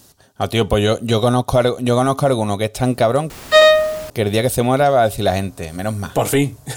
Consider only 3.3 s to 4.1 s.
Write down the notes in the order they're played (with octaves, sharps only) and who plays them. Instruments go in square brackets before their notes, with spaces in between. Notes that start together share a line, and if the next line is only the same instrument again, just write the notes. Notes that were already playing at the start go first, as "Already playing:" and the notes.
[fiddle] D#5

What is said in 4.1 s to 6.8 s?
que el día que se muera va a decir la gente, menos mal. Por fin.